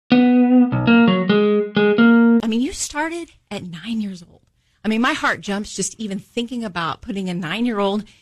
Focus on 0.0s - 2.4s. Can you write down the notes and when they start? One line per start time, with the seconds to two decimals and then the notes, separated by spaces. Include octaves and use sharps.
0.12 B3
0.72 B1
0.87 A#3
1.08 F#3
1.29 G#3
1.77 G#3
1.98 A#3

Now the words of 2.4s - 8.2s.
I mean, you started at nine years old. I mean, my heart jumps just even thinking about putting a nine year old